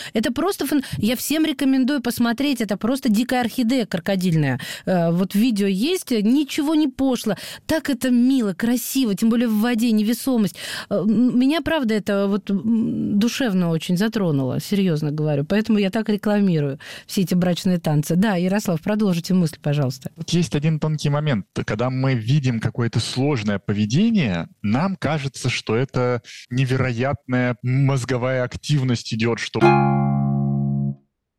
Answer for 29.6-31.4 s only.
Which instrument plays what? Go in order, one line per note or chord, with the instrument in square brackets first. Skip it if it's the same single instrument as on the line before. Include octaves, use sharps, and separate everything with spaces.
[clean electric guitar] C#2 [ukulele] F4 G5 G#5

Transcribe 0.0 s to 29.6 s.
Это просто... Фан... Я всем рекомендую посмотреть. Это просто дикая орхидея крокодильная. Э, вот видео есть, ничего не пошло. Так это мило, красиво, тем более в воде, невесомость. Э, меня, правда, это вот душевно очень затронуло, серьезно говорю. Поэтому я так рекламирую все эти брачные танцы. Да, Ярослав, продолжите мысль, пожалуйста. Есть один тонкий момент. Когда мы видим какое-то сложное поведение, нам кажется, что это невероятная мозговая активность идет, что